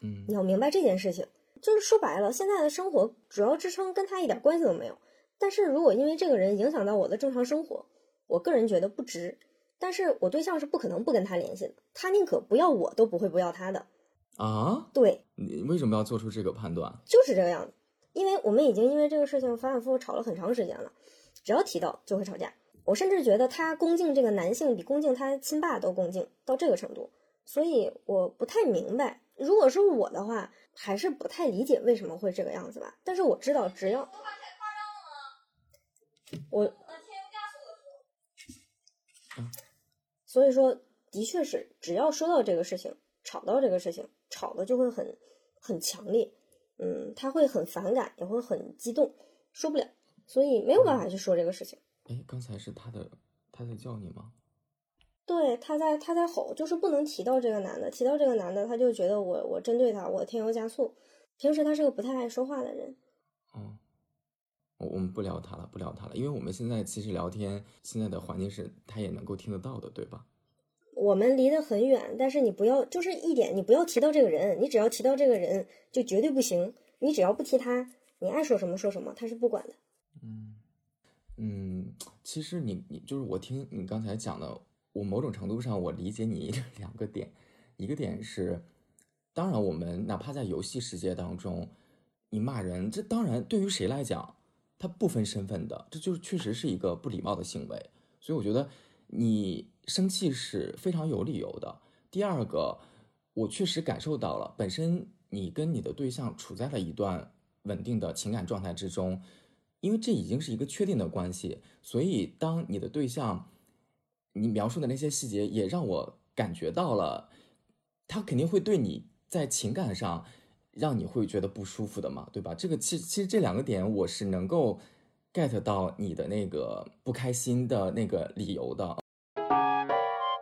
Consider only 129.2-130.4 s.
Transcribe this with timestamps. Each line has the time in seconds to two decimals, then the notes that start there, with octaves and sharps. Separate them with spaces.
129.36 E4 G#4
129.50 C#3 F#5 G#5 A#5 D6
129.89 A#4 C#5 D5 F5 G5 B5
130.19 C6